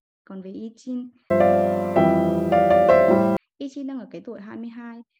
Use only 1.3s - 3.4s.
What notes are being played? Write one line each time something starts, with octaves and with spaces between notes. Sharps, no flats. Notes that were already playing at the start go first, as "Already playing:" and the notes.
Already playing: G2 F3 C5 E5
D5 F5
F2 E3 G3 E5 G5
D5 F5
D5 F5
C5 E5
A2 G3